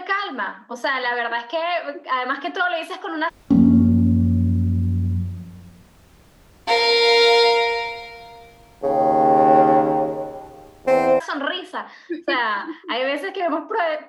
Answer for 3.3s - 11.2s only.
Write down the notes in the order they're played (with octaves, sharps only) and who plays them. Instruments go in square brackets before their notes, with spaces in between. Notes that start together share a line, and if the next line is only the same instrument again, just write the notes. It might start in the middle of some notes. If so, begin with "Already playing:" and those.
[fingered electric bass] F#2 F3 A#3 C#4
[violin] A#4 F5
[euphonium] D#2 [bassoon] C#3
[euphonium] E2 [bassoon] C4